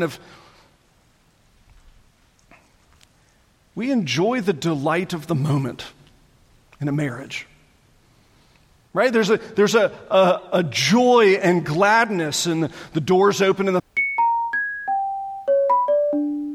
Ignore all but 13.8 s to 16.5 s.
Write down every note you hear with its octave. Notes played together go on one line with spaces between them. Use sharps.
C#7
A#5
G#6
G5
C#5
B5
D5
D4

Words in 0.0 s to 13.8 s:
of we enjoy the delight of the moment in a marriage. Right? There's a, there's a, a, a, joy and gladness, and the, doors open in the